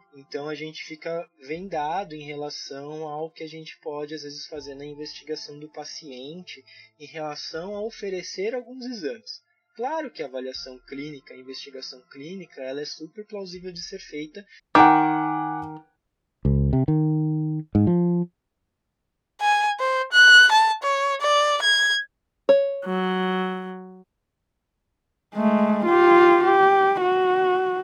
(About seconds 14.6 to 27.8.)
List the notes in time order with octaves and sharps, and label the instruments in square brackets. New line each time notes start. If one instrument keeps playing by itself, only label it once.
[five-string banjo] D#3 [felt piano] F#5 G#5 D6
[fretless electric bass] C#2
C3
D#3
G#2
F3
[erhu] G#5
C5
F#6
A5
C#5
D5
G#6
[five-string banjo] C#5
[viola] F#3
[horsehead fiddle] G#3 A3
F4 G4
G4
F#4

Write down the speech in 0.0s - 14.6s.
Então a gente fica vendado em relação ao que a gente pode às vezes fazer na investigação do paciente em relação a oferecer alguns exames. Claro que a avaliação clínica, a investigação clínica, ela é super plausível de ser feita